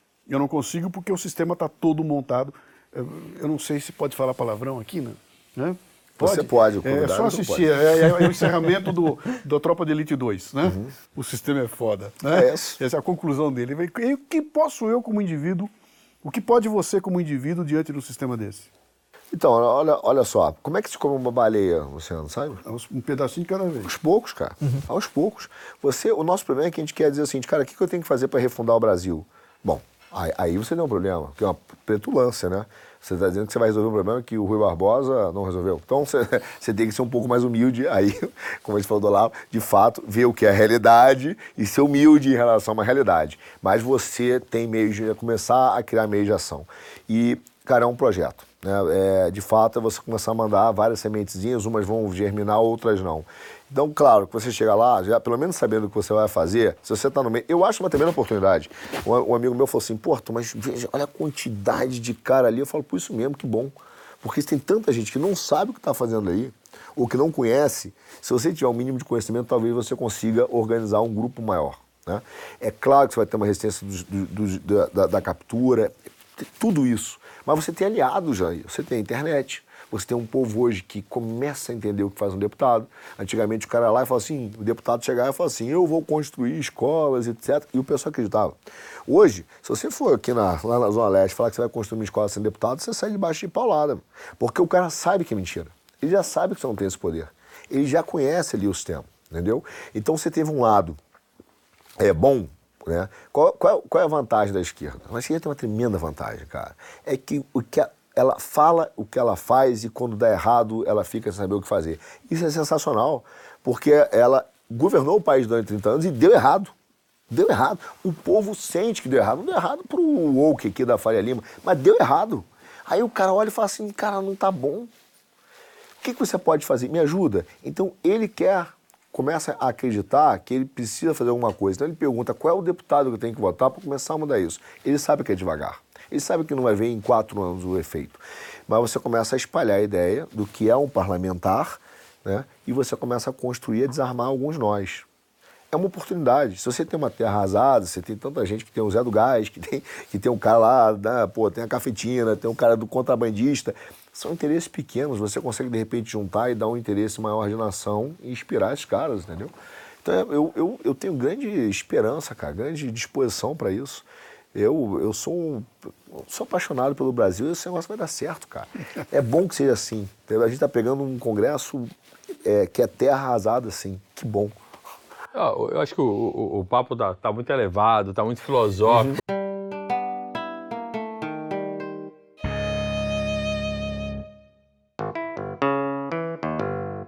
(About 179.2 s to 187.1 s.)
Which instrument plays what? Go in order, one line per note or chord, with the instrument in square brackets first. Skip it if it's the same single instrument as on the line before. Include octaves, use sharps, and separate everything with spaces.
[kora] G3
D4
B3
E4
A#3
A3
D#3
G3
C5
[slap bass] C#2 G#2 [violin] D#5
[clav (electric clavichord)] G#1
E4
G1
C#3
E3
D#2
G1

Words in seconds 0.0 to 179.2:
eu não consigo porque o sistema está todo montado. Eu não sei se pode falar palavrão aqui, né? né? Pode? Você pode, é, é só assistir. É, é, é, o encerramento do, do Tropa de Elite 2, né? Uhum. O sistema é foda. Né? É Essa é a conclusão dele. E o que posso eu como indivíduo, o que pode você como indivíduo diante de um sistema desse? Então, olha, olha só, como é que se come uma baleia, Luciano, sabe? Um pedacinho de cada vez. Aos poucos, cara. Uhum. Aos poucos. Você, o nosso problema é que a gente quer dizer assim, cara, o que eu tenho que fazer para refundar o Brasil? Bom, Aí, aí, você tem um problema, que é uma petulância, né? Você está dizendo que você vai resolver um problema que o Rui Barbosa não resolveu. Então você, você tem que ser um pouco mais humilde aí, como a gente falou do Olavo, de fato, ver o que é a realidade e ser humilde em relação a uma realidade. Mas você tem meios de começar a criar meios de ação. E, cara, é um projeto. Né? É, de fato, é você começar a mandar várias sementezinhas, umas vão germinar, outras não. Então, claro, que você chega lá, já pelo menos sabendo o que você vai fazer, se você está no meio. Eu acho uma tremenda oportunidade. Um, um, amigo meu falou assim: pô, mas veja, olha a quantidade de cara ali. Eu falo, por isso mesmo, que bom. Porque tem tanta gente que não sabe o que está fazendo aí, ou que não conhece. Se você tiver um mínimo de conhecimento, talvez você consiga organizar um grupo maior. Né? É claro que você vai ter uma resistência da, da captura, tudo isso. Mas você tem aliados aí. Você tem internet, você tem um povo hoje que começa a entender o que faz um deputado. Antigamente o cara lá e fala assim, o deputado chegava e fala assim, eu vou construir escolas, etc. E o pessoal acreditava. Hoje, se você for aqui na, lá na Zona Leste falar que você vai construir uma escola sem deputado, você sai debaixo de paulada. Porque o cara sabe que é mentira. Ele já sabe que você não tem esse poder. Ele já conhece ali o sistema, entendeu? Então você teve um lado é bom, né? Qual, qual, qual, é a vantagem da esquerda? A esquerda tem uma tremenda vantagem, cara. É que o que a, ela fala o que ela faz e quando dá errado ela fica sem saber o que fazer. Isso é sensacional, porque ela governou o país durante 30 anos e deu errado. Deu errado. O povo sente que deu errado. Não deu errado pro woke aqui da Faria Lima, mas deu errado. Aí o cara olha e fala assim, cara, não tá bom. O que, que você pode fazer? Me ajuda. Então ele quer, começa a acreditar que ele precisa fazer alguma coisa. Então ele pergunta qual é o deputado que tenho que votar para começar a mudar isso. Ele sabe que é devagar. Ele sabe que não vai ver em quatro anos o efeito. Mas você começa a espalhar a ideia do que é um parlamentar né? e você começa a construir e desarmar alguns nós. É uma oportunidade. Se você tem uma terra arrasada, você tem tanta gente que tem o Zé do Gás, que tem, que tem um cara lá, né? pô, tem a cafetina, tem um cara do contrabandista. São interesses pequenos, você consegue de repente juntar e dar um interesse maior de nação e inspirar esses caras, entendeu? Então eu, eu, eu tenho grande esperança, cara, grande disposição para isso. Eu, eu sou, sou apaixonado pelo Brasil e esse negócio vai dar certo, cara. É bom que seja assim. A gente está pegando um congresso é, que é terra arrasada, assim. Que bom. Eu acho que o, o, o papo tá, tá, muito elevado, tá muito filosófico.